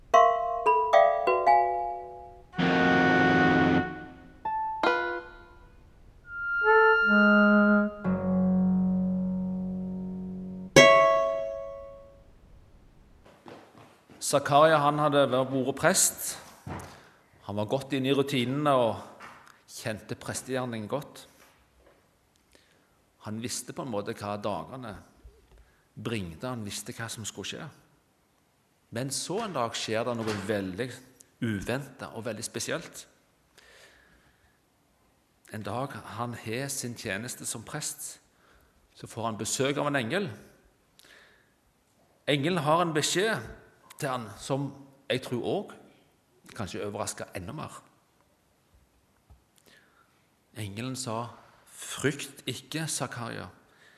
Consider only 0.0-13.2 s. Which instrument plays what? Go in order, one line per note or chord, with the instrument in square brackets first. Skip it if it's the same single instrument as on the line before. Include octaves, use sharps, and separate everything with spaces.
[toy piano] A#4 E5 F5 C6 C#6
A4 B5
D5 E5 F5 G5 D6 D#6
F#4 B4
F5 G#5
[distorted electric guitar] F2 D#3 [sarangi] F#4
[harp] A5
[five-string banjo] F4 B4
[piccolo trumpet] F6
[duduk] A4
G#3
[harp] F#1 F#3
[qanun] C#5 E5